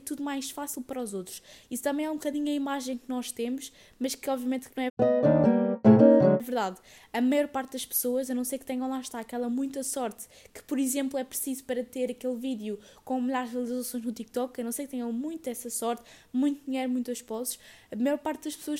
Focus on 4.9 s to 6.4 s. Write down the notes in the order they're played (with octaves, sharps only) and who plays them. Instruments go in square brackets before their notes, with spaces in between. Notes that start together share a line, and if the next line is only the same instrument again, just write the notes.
[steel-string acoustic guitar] B3 D#5
D#2 D#3 D4 D#4 D5
G3 A#3 B3
A2 C3 A3 E4 G#4
A#3 C#4 D#4
D3 F#3 G#3